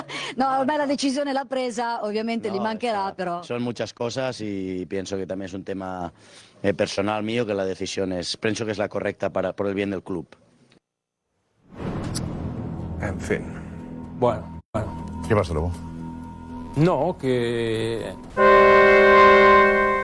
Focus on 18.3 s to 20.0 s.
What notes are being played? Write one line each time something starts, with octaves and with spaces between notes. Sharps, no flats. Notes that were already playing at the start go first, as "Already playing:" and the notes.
G3 G#3 F#4 C5